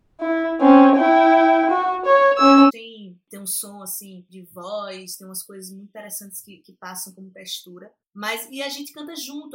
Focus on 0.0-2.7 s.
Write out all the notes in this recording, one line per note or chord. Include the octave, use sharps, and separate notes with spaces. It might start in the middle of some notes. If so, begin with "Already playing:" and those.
E4
C4 C#4
E4 G5
F#4
C#5
C#4 E6